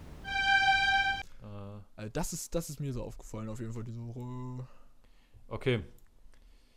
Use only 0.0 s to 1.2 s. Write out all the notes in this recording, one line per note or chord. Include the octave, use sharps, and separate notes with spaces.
G5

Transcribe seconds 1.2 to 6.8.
Äh, Äh, das, ist, das ist mir so aufgefallen, auf jeden Fall diese Woche. okay.